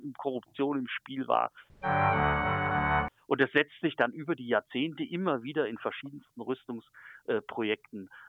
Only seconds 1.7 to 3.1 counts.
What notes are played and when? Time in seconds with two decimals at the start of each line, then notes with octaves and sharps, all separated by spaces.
1.83 G2 D3 F#3 G5
2.12 D2 D3 F#3 F#5
2.41 G2 D3 F#3
2.70 D2 D3 F#3 F#5